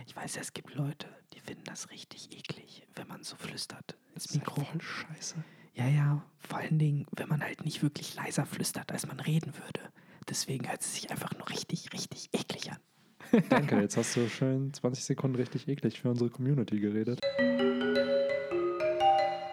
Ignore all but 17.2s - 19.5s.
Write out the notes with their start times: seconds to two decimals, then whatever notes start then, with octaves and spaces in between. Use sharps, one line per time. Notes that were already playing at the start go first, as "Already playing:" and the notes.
17.22 C#5
17.39 B3
17.59 G4
17.81 G#4
17.95 C#5
18.29 D5
18.51 F4
18.80 D#5
19.00 G5
19.19 D5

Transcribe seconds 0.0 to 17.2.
Ich weiß ja, es gibt Leute, die finden das richtig eklig, wenn man so flüstert ins Das ist halt Mikro. voll scheiße. Ja, ja, vor allen Dingen, wenn man halt nicht wirklich leiser flüstert, als man reden würde. Deswegen hört es sich einfach nur richtig, richtig eklig an. Danke, jetzt hast du schön 20 Sekunden richtig eklig für unsere Community geredet.